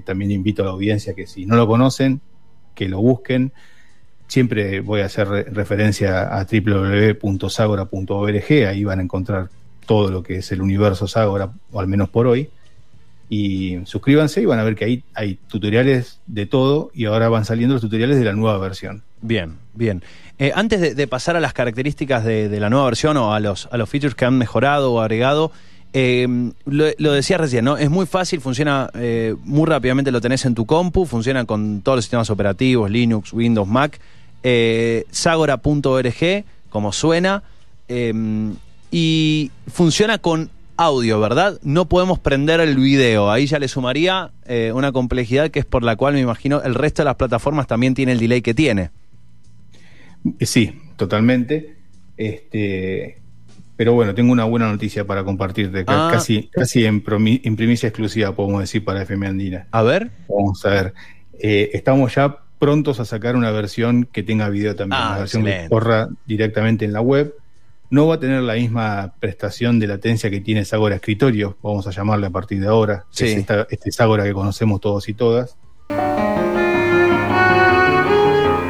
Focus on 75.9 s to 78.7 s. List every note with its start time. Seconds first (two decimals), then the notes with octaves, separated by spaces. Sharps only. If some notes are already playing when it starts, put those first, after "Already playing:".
Already playing: G#2 D4
75.98 F#4
76.17 G#3
76.36 F3
76.55 G#3 F4
76.74 G#2
76.92 F3
77.12 G#2
77.30 G#2 F#4
77.50 F3
77.68 F2
77.87 D3
78.06 F#3 G#4
78.25 D3
78.44 F2